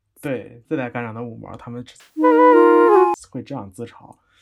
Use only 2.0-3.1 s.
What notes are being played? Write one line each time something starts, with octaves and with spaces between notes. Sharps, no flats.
D#4
B4
A#4
B4
F4 A#4
G#4 G#5
F#4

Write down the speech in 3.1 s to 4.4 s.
会这样自嘲。